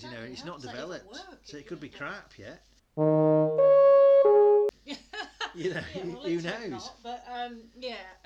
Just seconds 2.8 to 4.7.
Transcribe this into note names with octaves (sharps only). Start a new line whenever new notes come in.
D#3
C#5
G#4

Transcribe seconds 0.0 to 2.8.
You know, it's not developed, work so it could be crap yet.